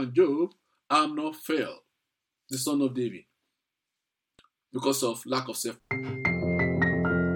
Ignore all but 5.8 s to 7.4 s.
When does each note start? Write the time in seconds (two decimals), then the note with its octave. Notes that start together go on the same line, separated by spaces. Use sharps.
5.91 C3 C7
6.08 C3
6.25 F2 C7
6.42 F2
6.59 C3 B6
6.77 F2
6.82 A#6
6.93 F2
7.05 F6
7.10 F2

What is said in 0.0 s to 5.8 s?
and Job, Amnon fell, the son of David, because of lack of self